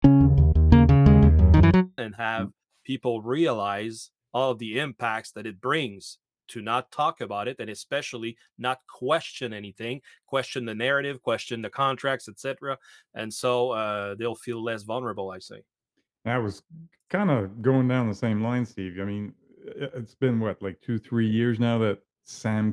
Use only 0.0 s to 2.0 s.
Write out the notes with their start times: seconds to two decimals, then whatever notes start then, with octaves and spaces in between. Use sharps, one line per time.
0.04 C#3 C#4
0.21 D#2
0.38 D#2
0.55 D#2
0.72 C#3 A#3
0.89 C#3
1.06 D#2 G#3
1.22 D#2
1.39 F#2
1.54 F#2 D#3
1.63 E3
1.74 F#3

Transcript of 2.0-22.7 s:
and have people realize all of the impacts that it brings to not talk about it and especially not question anything question the narrative question the contracts etc and so uh, they'll feel less vulnerable i say. I was kind of going down the same line, Steve. I mean, it's been what, like two, three years now that Sam